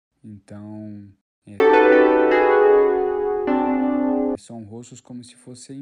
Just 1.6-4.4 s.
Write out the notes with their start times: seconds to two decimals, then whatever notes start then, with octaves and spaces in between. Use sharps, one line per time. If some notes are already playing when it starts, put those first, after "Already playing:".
Already playing: C#4 D#4 F#4 G4 A4
1.73 A4 B4
1.92 G4 A4
2.31 F#4 G#4
3.47 C4 D4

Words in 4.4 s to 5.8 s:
são rostos como se fossem